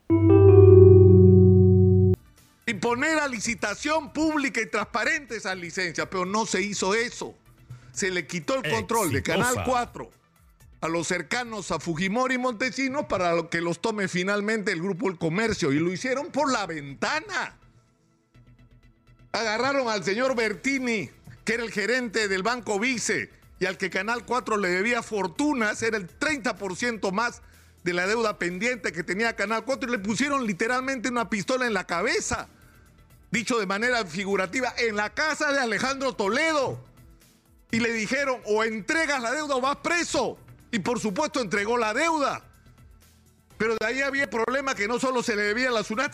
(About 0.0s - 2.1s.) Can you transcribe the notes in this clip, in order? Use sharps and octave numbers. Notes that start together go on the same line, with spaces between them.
G2 E4
G2 G4
G2 F#4
F#3
B2
F#3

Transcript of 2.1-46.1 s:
y poner a licitación pública y transparente esas licencias, pero no se hizo eso. Se le quitó el control de Canal 4 a los cercanos a Fujimori y Montesinos para que los tome finalmente el Grupo El Comercio y lo hicieron por la ventana. Agarraron al señor Bertini, que era el gerente del Banco Vice, y al que Canal 4 le debía fortunas, era el 30% más de la deuda pendiente que tenía Canal 4 y le pusieron literalmente una pistola en la cabeza, dicho de manera figurativa, en la casa de Alejandro Toledo. Y le dijeron, o entregas la deuda o vas preso. Y por supuesto entregó la deuda. Pero de ahí había el problema que no solo se le debía a la SUNAT,